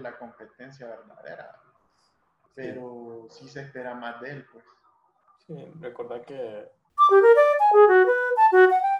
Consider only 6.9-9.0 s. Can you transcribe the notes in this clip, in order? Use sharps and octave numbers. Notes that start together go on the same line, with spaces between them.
D6
G4
A#4
D5
G#5
G#4
F#4
B4
A5
F#4
F#5
G5